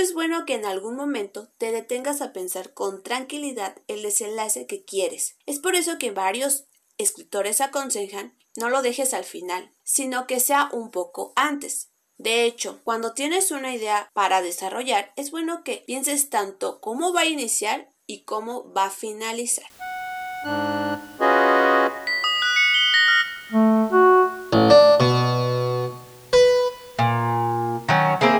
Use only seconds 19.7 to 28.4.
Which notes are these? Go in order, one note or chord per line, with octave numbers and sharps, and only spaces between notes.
F#5
G#2 D4 F#6
C#4 F4 F#4 G#4 B4 D#5
B6
D#6
F#6
C#7
G7
A#6
F6
A3
F#4
A1
D4
B2
B4
A#2
D#3 F#3 C#4
A#3 C4 E4 G#4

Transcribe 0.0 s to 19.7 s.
es bueno que en algún momento te detengas a pensar con tranquilidad el desenlace que quieres. Es por eso que varios escritores aconsejan, no lo dejes al final, sino que sea un poco antes. De hecho, cuando tienes una idea para desarrollar, es bueno que pienses tanto cómo va a iniciar y cómo va a finalizar.